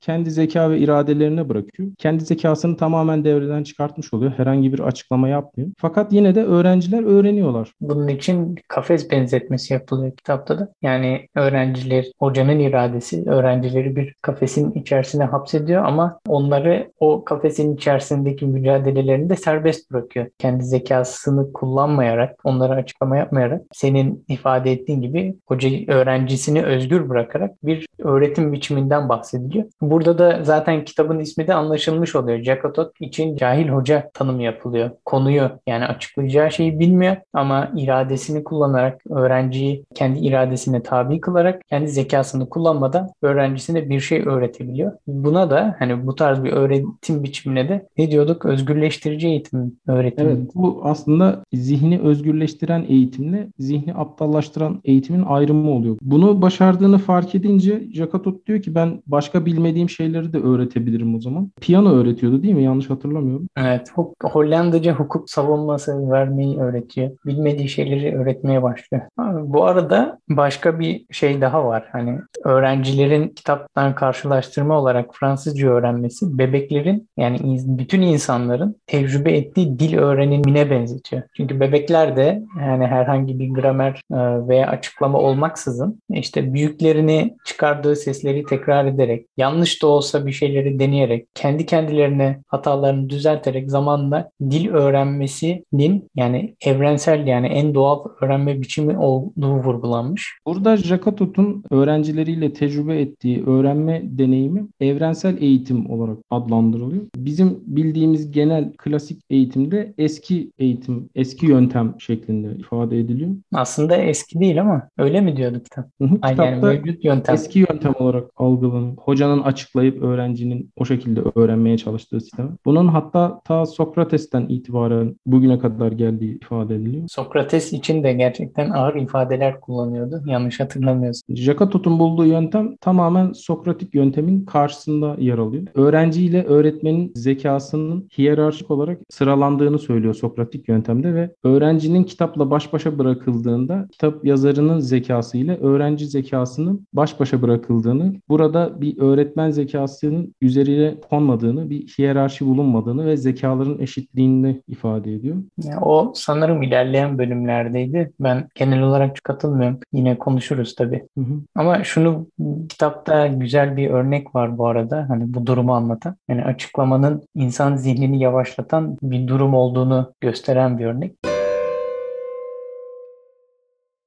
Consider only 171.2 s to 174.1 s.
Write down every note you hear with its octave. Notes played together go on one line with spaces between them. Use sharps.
B4 C5 D5